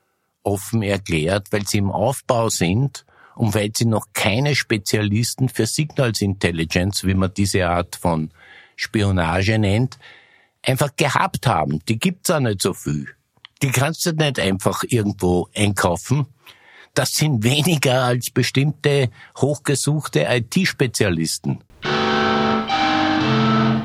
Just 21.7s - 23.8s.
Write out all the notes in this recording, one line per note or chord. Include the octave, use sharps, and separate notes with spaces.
A3 F#4 G4 B4
B3 C4 D#4 G5
C3 A3 E4 A4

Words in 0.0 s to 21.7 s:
offen erklärt, weil sie im Aufbau sind und weil sie noch keine Spezialisten für Signals Intelligence, wie man diese Art von Spionage nennt, einfach gehabt haben. Die gibt's auch nicht so viel. Die kannst du nicht einfach irgendwo einkaufen. Das sind weniger als bestimmte hochgesuchte IT-Spezialisten.